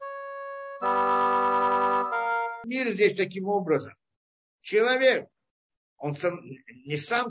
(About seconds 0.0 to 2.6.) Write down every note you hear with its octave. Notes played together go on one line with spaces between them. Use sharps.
C#5
G3 B3 E6
A#4 F5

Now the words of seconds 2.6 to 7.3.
мир здесь таким образом. Человек, он сам, не сам